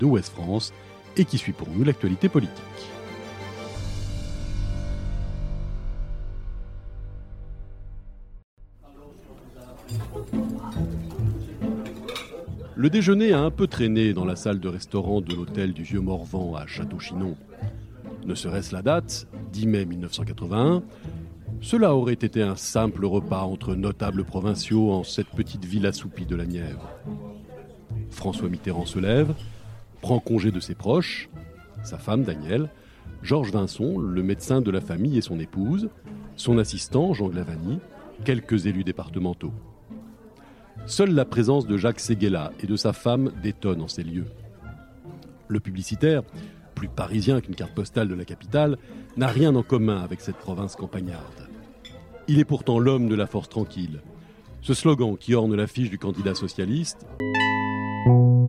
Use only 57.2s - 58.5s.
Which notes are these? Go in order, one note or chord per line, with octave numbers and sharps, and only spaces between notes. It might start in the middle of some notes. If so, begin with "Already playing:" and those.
Already playing: G#2 G#3 C4 B5
A5
B5
B2 B3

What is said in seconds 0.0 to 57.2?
de Ouest France, et qui suit pour nous l'actualité politique. Le déjeuner a un peu traîné dans la salle de restaurant de l'hôtel du Vieux Morvan à Château-Chinon. Ne serait-ce la date, 10 mai 1981, cela aurait été un simple repas entre notables provinciaux en cette petite ville assoupie de la Nièvre. François Mitterrand se lève, prend congé de ses proches, sa femme Danielle, Georges Vincent, le médecin de la famille et son épouse, son assistant Jean Glavani, quelques élus départementaux. Seule la présence de Jacques Séguéla et de sa femme détonne en ces lieux. Le publicitaire, plus parisien qu'une carte postale de la capitale, n'a rien en commun avec cette province campagnarde. Il est pourtant l'homme de la force tranquille, ce slogan qui orne l'affiche du candidat socialiste